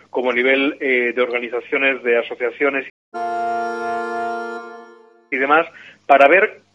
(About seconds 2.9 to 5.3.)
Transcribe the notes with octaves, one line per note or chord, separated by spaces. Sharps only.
A#3 F4 A4 F6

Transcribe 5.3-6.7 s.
y demás, para ver